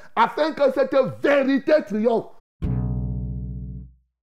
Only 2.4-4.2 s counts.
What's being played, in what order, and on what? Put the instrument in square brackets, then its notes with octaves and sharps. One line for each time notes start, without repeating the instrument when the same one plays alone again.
[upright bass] B1 C#3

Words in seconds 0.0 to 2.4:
afin que cette vérité triomphe.